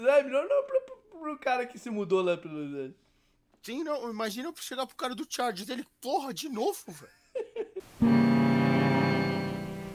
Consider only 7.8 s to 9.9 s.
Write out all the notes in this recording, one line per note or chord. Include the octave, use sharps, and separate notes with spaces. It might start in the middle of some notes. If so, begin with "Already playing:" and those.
G#2 C#3 E3 G3 A#3